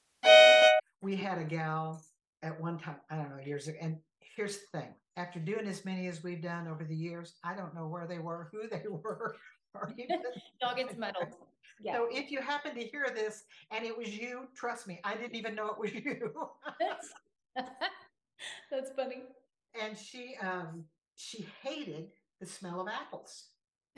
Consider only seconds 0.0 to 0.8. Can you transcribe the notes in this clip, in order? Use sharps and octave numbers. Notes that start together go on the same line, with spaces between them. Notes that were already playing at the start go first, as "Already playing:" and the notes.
D#5 F#5